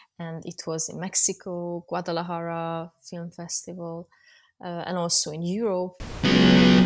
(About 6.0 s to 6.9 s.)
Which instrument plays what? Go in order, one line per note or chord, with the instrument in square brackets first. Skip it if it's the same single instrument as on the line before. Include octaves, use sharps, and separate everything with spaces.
[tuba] C#2 [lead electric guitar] F#3 B3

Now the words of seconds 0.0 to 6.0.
and it was in Mexico, Guadalajara Film Festival, uh, and also in Europe.